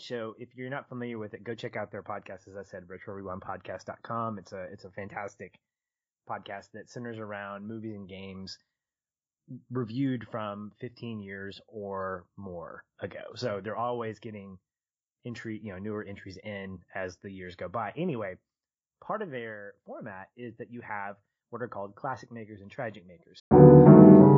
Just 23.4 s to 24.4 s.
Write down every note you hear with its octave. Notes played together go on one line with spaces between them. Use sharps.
D#2 D3 F#3 B3
G1 G2 D#3 F#3 A3
C#3